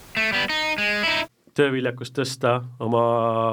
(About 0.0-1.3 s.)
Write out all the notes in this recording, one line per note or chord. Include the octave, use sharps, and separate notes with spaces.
A3
G3 B3
D#4
G#3
D#4 E4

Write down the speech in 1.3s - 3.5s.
tööviljakust tõsta, oma